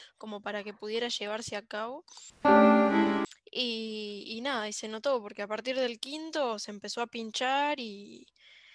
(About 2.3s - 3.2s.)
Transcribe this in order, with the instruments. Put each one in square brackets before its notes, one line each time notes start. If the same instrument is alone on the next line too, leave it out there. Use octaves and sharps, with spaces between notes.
[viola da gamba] A3 [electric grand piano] C#4 G4 [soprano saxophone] D4
[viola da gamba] G#3 E4